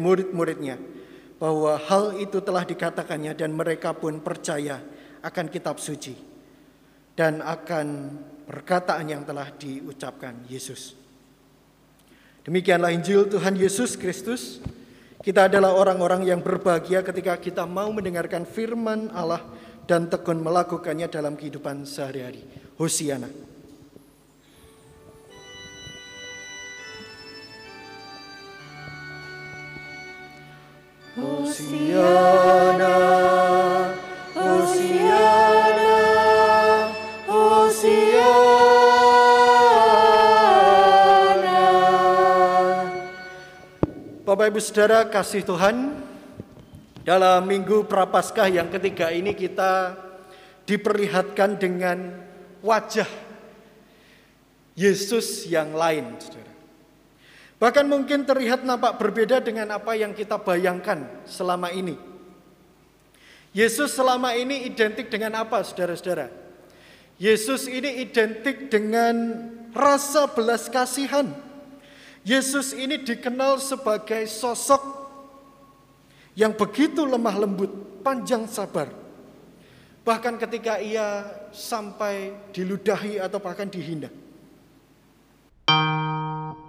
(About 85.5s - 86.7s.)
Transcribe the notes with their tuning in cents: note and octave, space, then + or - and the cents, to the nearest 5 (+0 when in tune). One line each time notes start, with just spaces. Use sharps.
D#3 +0 G5 +0